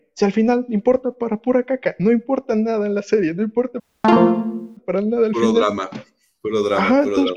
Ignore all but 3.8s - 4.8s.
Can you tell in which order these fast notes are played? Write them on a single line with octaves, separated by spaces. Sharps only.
A3 F4 A#3 F3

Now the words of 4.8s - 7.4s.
para nada al puro final. drama. Puro drama. Ajá, puro entonces, drama.